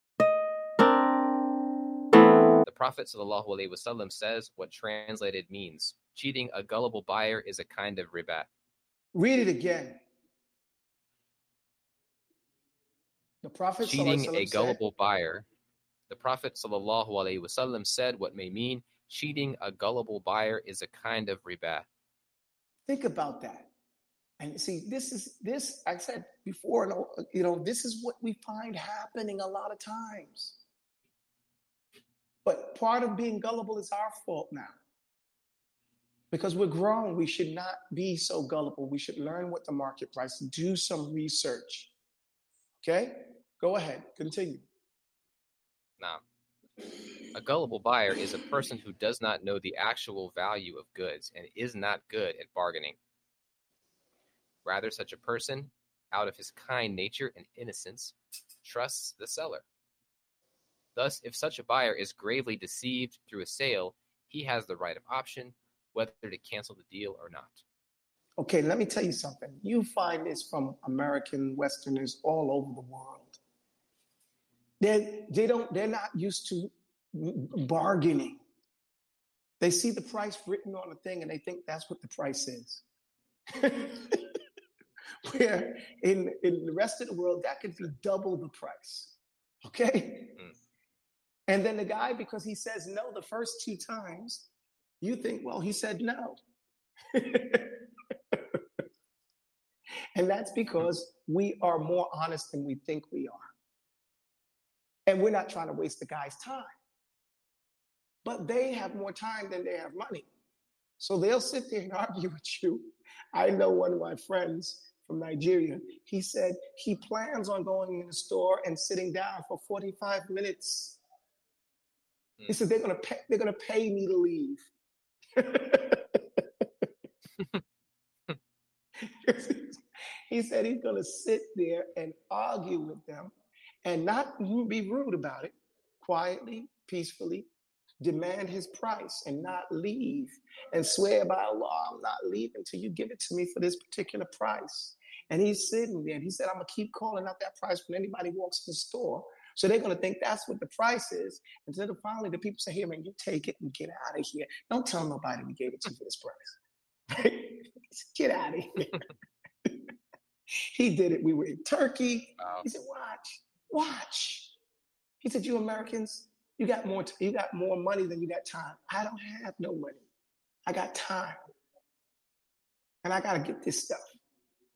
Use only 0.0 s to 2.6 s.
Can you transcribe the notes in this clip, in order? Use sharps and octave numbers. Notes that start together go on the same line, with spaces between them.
D#5
C4 D4 A#4
E3 A3 B3 C4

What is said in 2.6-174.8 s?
the Prophet ﷺ says what translated means. Cheating a gullible buyer is a kind of riba. Read it again. The Prophet cheating a gullible said, buyer. The Prophet ﷺ said what may mean cheating a gullible buyer is a kind of riba. Think about that. And see, this is this I said before, you know, this is what we find happening a lot of times. But part of being gullible is our fault now. Because we're grown, we should not be so gullible. We should learn what the market price, do some research. Okay? Go ahead, continue. Now, a gullible buyer is a person who does not know the actual value of goods and is not good at bargaining. Rather, such a person, out of his kind nature and innocence, trusts the seller. Thus, if such a buyer is gravely deceived through a sale, he has the right of option whether to cancel the deal or not. Okay, let me tell you something. You find this from American Westerners all over the world. They they don't they're not used to bargaining. They see the price written on a thing and they think that's what the price is. Where in, in the rest of the world, that could be double the price. Okay? Mm. And then the guy, because he says no the first two times, you think, well, he said no. and that's because we are more honest than we think we are. And we're not trying to waste the guy's time. But they have more time than they have money. So they'll sit there and argue with you. I know one of my friends from Nigeria. He said he plans on going in the store and sitting down for 45 minutes. Mm. He said they're gonna pay, they're gonna pay me to leave. he said he's going to sit there and argue with them and not be rude about it, quietly, peacefully, demand his price and not leave and swear by Allah, I'm not leaving till you give it to me for this particular price. And he's sitting there and he said, I'm to keep calling out that price when anybody walks in the store so they're to think that's what the price is. Until so finally the people say, here, man, you take it and get out of here. Don't tell nobody we gave it to you for this price. get out of here. he did it. We were in Turkey. Wow. He said, watch, watch. He said, you Americans, you got more, t- you got more money than you got time. I don't have no money. I got time. And I got to get this stuff.